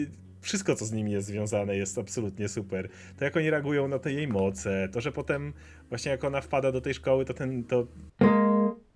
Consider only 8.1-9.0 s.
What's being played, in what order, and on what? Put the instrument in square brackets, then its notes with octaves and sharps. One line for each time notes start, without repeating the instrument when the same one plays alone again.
[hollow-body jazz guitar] G#3 A#3